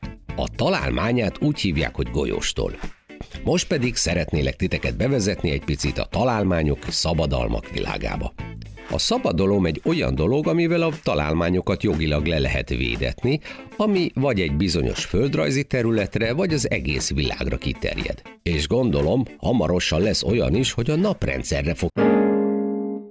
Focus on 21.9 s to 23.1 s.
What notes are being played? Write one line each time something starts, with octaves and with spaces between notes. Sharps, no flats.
G#3 A#3 C#4 D4 G#4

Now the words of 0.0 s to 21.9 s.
A találmányát úgy hívják, hogy golyóstól. Most pedig szeretnélek titeket bevezetni egy picit a találmányok szabadalmak világába. A szabadalom egy olyan dolog, amivel a találmányokat jogilag le lehet védetni, ami vagy egy bizonyos földrajzi területre, vagy az egész világra kiterjed. És gondolom, hamarosan lesz olyan is, hogy a naprendszerre fog